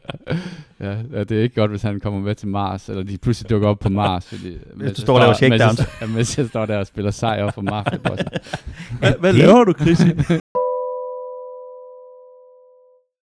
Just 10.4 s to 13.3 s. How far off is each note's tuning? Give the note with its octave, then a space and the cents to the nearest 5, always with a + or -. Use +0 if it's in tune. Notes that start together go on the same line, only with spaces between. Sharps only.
B4 +40 D5 +15 B5 +0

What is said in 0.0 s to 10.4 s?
Ja, ja, det er ikke godt, hvis han kommer med til Mars, eller de pludselig dukker op på Mars. Fordi, hvis jeg står og mens jeg- shakedowns. Mens jeg står der og spiller sejr for Mars. Det var sådan, Hvad, hvad laver du, Chris?